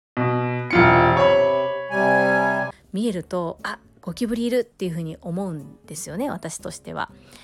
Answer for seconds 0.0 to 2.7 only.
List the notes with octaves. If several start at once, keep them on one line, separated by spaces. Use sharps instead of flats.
B2
E1 C3 F4 C#7
C#5 B5
C3 G3 G#5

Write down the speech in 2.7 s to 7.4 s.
見えるとあゴキブリいるっていうふうに思うんですよね私としては。